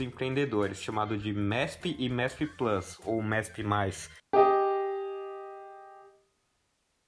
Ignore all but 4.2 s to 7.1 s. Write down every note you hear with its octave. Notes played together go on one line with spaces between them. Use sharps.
G4 G#4 D#5